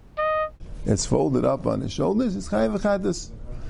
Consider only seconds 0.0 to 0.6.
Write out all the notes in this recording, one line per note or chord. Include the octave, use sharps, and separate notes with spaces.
D#5